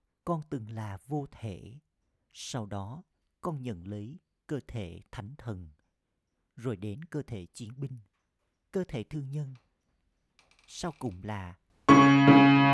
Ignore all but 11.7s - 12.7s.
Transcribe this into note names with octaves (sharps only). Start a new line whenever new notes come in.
C#3 C#6
C#3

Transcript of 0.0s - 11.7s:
con từng là vô thể. Sau đó, con nhận lấy cơ thể thánh thần, rồi đến cơ thể chiến binh, cơ thể thương nhân, sau cùng là